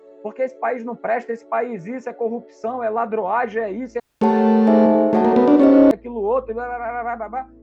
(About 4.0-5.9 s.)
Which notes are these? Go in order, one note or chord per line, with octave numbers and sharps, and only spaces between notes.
A3 G4 A#4 C#5 F#5 A5
D#4 G#4 C5 E5 G#5
A3 F#4 A4 C#5 F#5 A5
A#3
B3
D4
C#4 D#4 G4 C5 D#5